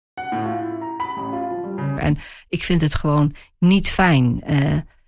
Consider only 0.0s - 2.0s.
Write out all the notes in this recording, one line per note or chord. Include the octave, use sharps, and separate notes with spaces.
F#5
A2
F4
E4
A#5
B5
A1
F4
F3
G3
C#3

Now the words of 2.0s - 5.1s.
En ik vind het gewoon niet fijn. Uh,